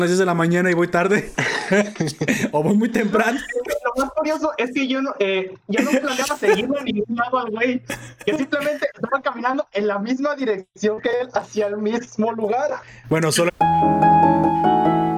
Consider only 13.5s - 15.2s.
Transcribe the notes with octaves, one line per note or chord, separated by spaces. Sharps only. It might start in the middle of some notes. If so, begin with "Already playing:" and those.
E2 G#5
D#3 G#3 C#4 E4
E2 G#5
D#3 G#3 C#4 E4 A5
E3 G#5
A3 D#4 F#4 F#5
E3 E5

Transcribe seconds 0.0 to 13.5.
las 10 de la mañana y voy tarde. o voy muy temprano. Lo más curioso es que yo no, eh, yo no planeaba seguirlo en ningún lado güey. Que simplemente estaba caminando en la misma dirección que él, hacia el mismo lugar. Bueno, solo